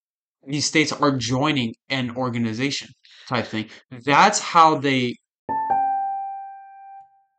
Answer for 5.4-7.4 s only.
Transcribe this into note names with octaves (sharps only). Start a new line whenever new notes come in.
A5
G5